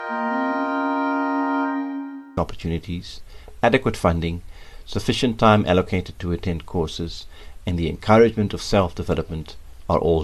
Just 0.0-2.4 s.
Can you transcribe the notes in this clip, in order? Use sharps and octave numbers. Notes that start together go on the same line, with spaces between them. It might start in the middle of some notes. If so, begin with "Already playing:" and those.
Already playing: F4 A#4 D#5 G5
A#3
C4
C#4
C#4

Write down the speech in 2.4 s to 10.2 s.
opportunities, adequate funding, sufficient time allocated to attend courses, and the encouragement of self-development are all